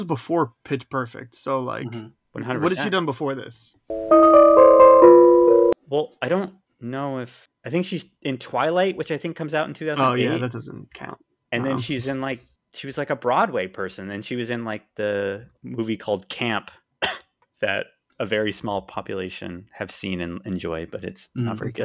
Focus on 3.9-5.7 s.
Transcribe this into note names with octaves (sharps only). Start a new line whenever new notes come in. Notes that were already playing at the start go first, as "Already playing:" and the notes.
Already playing: E4 A4 C#5 E5
E4 D#5 D#6
D#6
D5 D6
A4 C5 C#5 C6
C5 C6
F4 B4 B5
A#4 C#5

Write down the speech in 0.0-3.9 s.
before Pitch Perfect. So like, Mhm. 100%. what had she done before this?